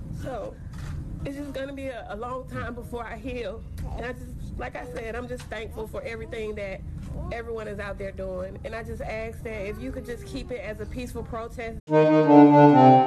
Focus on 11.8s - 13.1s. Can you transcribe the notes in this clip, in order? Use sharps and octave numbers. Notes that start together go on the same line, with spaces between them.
D#3 D#4
D#3 D#4
D3 D4
D3 D4
C3 C4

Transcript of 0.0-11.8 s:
So it's just gonna be a, a long time before I heal. And I just, like I said, I'm just thankful for everything that everyone is out there doing. And I just ask that if you could just keep it as a peaceful protest,